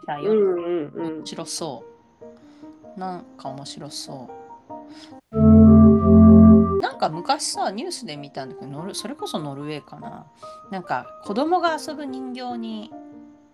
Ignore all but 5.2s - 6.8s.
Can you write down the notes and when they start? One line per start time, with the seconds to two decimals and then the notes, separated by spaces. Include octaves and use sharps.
5.34 F2 D3 A3 A4
5.66 G4
5.99 F2 F3 A3